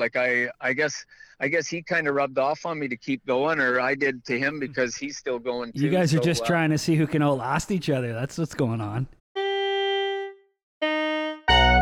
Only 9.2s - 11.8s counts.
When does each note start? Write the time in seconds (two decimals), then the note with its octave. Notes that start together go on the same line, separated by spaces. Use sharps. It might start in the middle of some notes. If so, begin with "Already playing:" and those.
9.36 G4
10.82 D#4
11.48 B1 F#5 A#5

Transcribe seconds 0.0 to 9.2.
Like I, I guess, I guess he kind of rubbed off on me to keep going, or I did to him because he's still going. Too. You guys are So, just uh, trying to see who can outlast each other. That's what's going on.